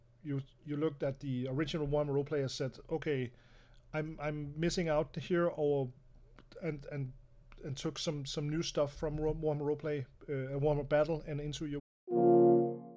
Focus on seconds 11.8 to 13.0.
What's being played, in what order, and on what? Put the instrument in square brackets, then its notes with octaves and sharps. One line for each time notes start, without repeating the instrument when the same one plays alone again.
[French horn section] C#3 F3 A#3 F4